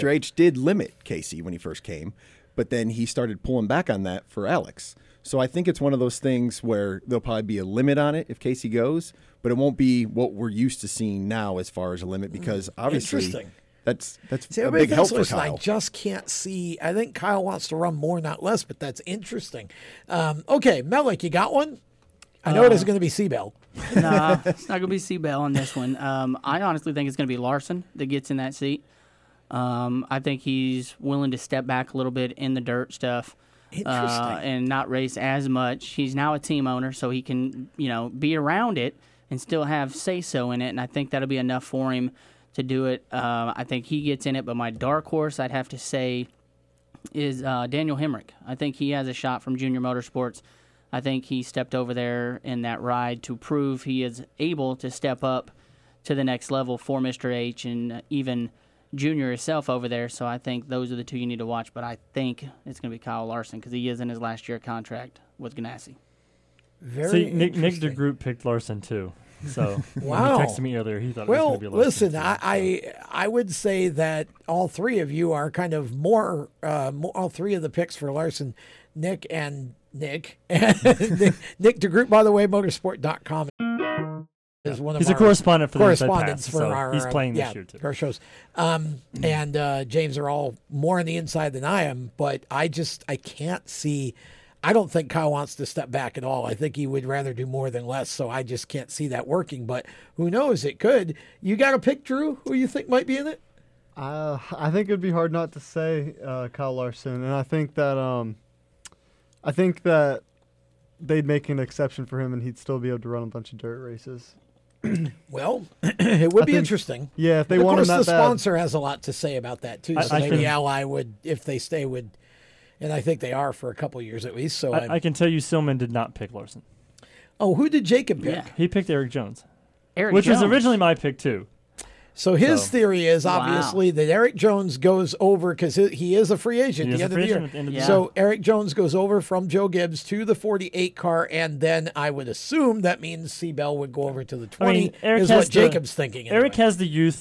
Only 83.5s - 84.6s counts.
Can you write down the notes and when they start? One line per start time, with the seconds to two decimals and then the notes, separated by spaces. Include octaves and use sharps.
83.60 A#3
83.79 D#4 F#4 B4 D#5
83.97 D#3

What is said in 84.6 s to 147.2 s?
is one of He's a correspondent for the Inside correspondents Pass, for so our he's uh, playing this yeah, year, too. our shows. Um, and uh, James are all more on the inside than I am, but I just I can't see. I don't think Kyle wants to step back at all. I think he would rather do more than less. So I just can't see that working. But who knows? It could. You got a pick, Drew? Who you think might be in it? Uh, I think it'd be hard not to say uh, Kyle Larson, and I think that um, I think that they'd make an exception for him, and he'd still be able to run a bunch of dirt races. Well, it would I be think- interesting. Yeah, if they And of want him course, that the bad. sponsor has a lot to say about that too. I- So I maybe can- Ally would, if they stay, would, and I think they are for a couple years at least. So I'm- I, I can tell you, Seelman did not pick Larson. oh, who did Jacob pick? Yeah. He picked Erik Jones, Erik which was originally my pick too. So his So- theory is Wow. obviously that Erik Jones goes over because he is a free agent He the is end of the year. the end of the year. So Erik Jones goes over from Joe Gibbs to the 48 car, and then I would assume that means C Bell would go over to the 20. I mean, Erik is has what the- Jacob's thinking. Erik has the youth